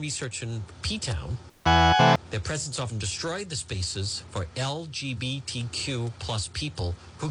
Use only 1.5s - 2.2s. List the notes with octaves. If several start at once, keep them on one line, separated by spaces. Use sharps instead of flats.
E2 F#5 G#5
C3 E3 A3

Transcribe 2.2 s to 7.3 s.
their presence often destroyed the spaces for LGBTQ plus people who